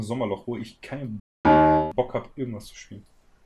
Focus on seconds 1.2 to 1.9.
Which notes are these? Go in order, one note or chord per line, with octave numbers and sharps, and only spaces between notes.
D#2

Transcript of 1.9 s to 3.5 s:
Bock habe, irgendwas zu spielen.